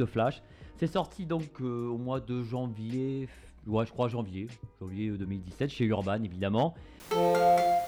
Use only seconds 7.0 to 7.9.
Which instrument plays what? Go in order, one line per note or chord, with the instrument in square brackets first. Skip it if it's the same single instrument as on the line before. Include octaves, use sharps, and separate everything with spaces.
[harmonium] F3 [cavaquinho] A4
[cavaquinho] F5
F5